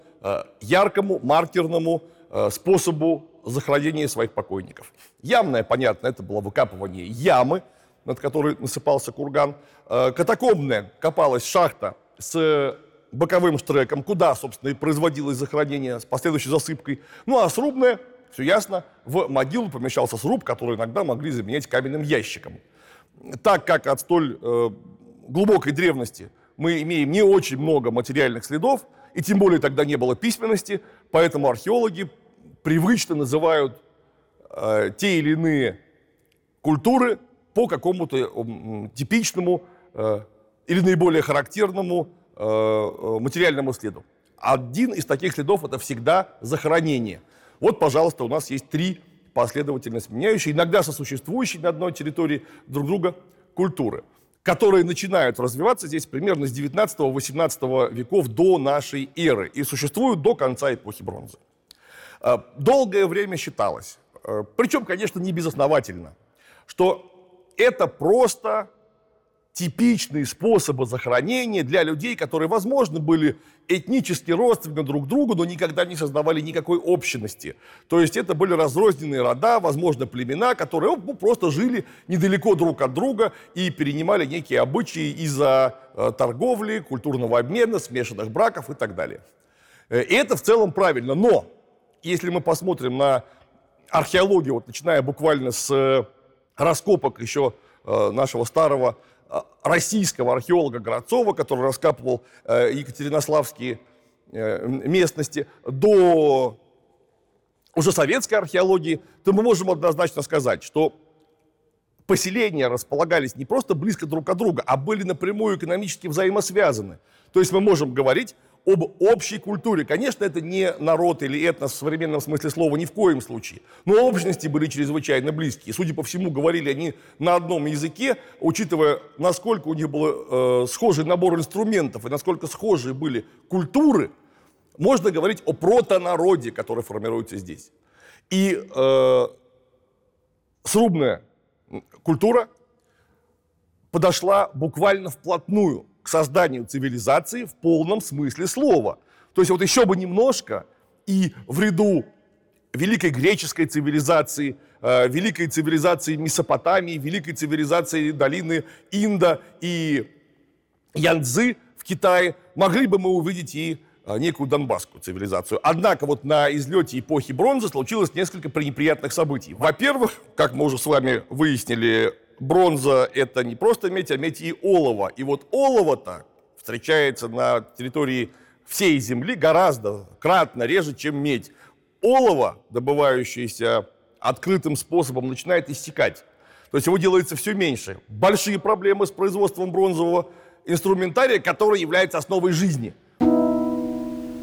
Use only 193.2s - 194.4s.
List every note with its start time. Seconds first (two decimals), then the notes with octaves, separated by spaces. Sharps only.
193.21 B3 D#4 E4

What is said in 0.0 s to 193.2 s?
э, яркому, маркерному э, способу захоронения своих покойников. Ямное, понятно, это было выкапывание ямы, над которой насыпался курган. Э, катакомбная копалась шахта с боковым штреком, куда, собственно, и производилось захоронение с последующей засыпкой. Ну, а срубная, все ясно, в могилу помещался сруб, который иногда могли заменять каменным ящиком. Так как от столь э, глубокой древности мы имеем не очень много материальных следов, и тем более тогда не было письменности, поэтому археологи привычно называют э, те или иные культуры по какому-то э, типичному э, или наиболее характерному э, э, материальному следу. Один из таких следов это всегда захоронение. Вот, пожалуйста, у нас есть три последовательно сменяющие, иногда сосуществующие на одной территории друг друга культуры которые начинают развиваться здесь примерно с 19-18 веков до нашей эры и существуют до конца эпохи бронзы. Э, долгое время считалось, э, причем, конечно, не безосновательно, что это просто типичные способы захоронения для людей, которые, возможно, были этнически родственны друг другу, но никогда не создавали никакой общности. То есть это были разрозненные рода, возможно, племена, которые ну, просто жили недалеко друг от друга и перенимали некие обычаи из-за э, торговли, культурного обмена, смешанных браков и так далее. Э, и это в целом правильно. Но если мы посмотрим на археологию, вот начиная буквально с э, раскопок еще нашего старого Э, российского археолога Городцова, который раскапывал э, екатеринославские э, местности, до уже советской археологии, то мы можем однозначно сказать, что поселения располагались не просто близко друг от друга, а были напрямую экономически взаимосвязаны. То есть мы можем говорить об общей культуре. Конечно, это не народ или этнос в современном смысле слова ни в коем случае, но общности были чрезвычайно близкие. Судя по всему, говорили они на одном языке, учитывая, насколько у них был э, схожий набор инструментов и насколько схожие были культуры, можно говорить о протонароде, который формируется здесь. И э, срубная культура подошла буквально вплотную созданию цивилизации в полном смысле слова. То есть вот еще бы немножко, и в ряду великой греческой цивилизации, э, великой цивилизации Месопотамии, великой цивилизации долины Инда и Янцзы в Китае могли бы мы увидеть и э, некую донбасскую цивилизацию. Однако вот на излете эпохи бронзы случилось несколько неприятных событий. Во-первых, как мы уже с вами выяснили, бронза– это не просто медь, а медь и олово. И вот олово-то встречается на территории всей Земли гораздо кратно реже, чем медь. Олово, добывающееся открытым способом, начинает иссякать. То есть его делается все меньше. Большие проблемы с производством бронзового инструментария, который является основой жизни.